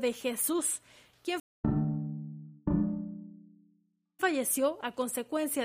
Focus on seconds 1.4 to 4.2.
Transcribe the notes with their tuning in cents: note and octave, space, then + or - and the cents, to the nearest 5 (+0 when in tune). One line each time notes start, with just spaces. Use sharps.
D#3 -25 A3 +0 D4 +0
F3 +15 G#3 +0 D4 +0